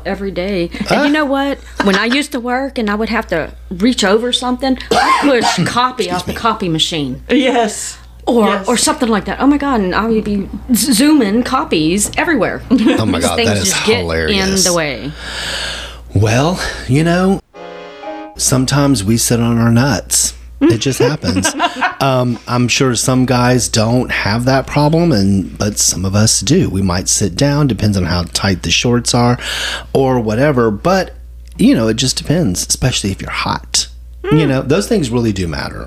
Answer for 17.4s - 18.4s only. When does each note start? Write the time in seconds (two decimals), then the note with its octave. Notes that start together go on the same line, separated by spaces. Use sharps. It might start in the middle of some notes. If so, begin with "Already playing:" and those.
17.55 F3 C#4 D4 G#4 B4
18.03 G#3 D#4 D#5 G#5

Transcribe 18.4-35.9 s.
sometimes we sit on our nuts. It just happens. um, I'm sure some guys don't have that problem, and but some of us do. We might sit down, depends on how tight the shorts are, or whatever. But you know, it just depends, especially if you're hot. You know, those things really do matter.